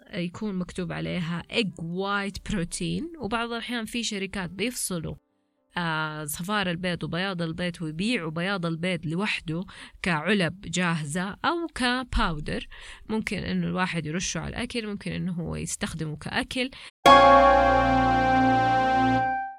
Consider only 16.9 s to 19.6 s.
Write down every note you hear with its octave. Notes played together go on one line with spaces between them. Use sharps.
A#1 C4 C#5 F5 G5 G#5 C#6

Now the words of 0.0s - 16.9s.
يكون مكتوب عليها egg white protein وبعض الأحيان في شركات بيفصلوا. آه، صفار البيض وبياض البيض ويبيعوا بياض البيض لوحده كعلب جاهزة أو كباودر ممكن إنه الواحد يرشه على الأكل ممكن إنه هو يستخدمه كأكل.